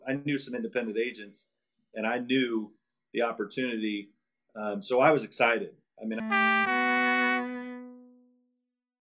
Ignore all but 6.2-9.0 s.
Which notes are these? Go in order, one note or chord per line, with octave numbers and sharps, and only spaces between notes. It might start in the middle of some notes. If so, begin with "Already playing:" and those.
Already playing: A3
G4
B3 F#4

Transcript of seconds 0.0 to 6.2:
I knew some independent agents, and I knew the opportunity, um, so I was excited. I mean,